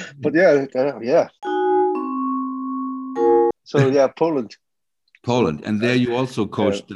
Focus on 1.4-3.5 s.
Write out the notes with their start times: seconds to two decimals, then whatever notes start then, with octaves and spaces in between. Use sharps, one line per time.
1.43 D#4 F#4 G#5
1.95 C4 C#6
3.16 C#4 F4 A#4 G#5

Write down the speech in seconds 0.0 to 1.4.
but yeah, uh, yeah.